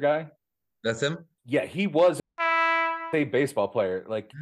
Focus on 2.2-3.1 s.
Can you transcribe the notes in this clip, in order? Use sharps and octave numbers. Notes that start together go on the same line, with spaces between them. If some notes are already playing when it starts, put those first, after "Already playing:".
E4